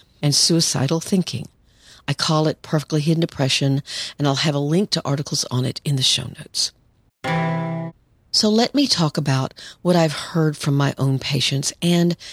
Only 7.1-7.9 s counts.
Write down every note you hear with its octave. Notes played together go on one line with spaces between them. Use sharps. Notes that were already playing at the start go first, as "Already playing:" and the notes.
C3 E3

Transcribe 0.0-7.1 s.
and suicidal thinking. I call it Perfectly Hidden Depression, and I'll have a link to articles on it in the show notes.